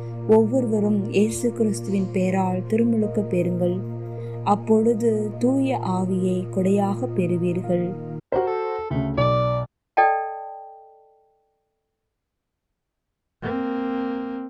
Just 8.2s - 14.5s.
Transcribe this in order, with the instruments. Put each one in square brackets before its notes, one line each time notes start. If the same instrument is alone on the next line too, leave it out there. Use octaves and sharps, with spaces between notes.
[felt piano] F#4 C5 [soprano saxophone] A#4
[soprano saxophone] A4
[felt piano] D2 C#3 [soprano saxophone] A3
[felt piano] B1 [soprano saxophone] D5
[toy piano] A4 D5 D#5 G5 A5
[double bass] A#3 C4